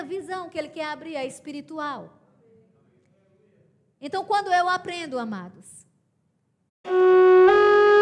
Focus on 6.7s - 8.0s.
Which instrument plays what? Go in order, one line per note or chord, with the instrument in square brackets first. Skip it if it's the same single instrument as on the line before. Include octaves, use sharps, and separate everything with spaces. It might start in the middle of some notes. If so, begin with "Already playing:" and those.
[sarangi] F#4
G#4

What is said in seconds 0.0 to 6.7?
visão que ele quer abrir é espiritual. Então, quando eu aprendo, amados,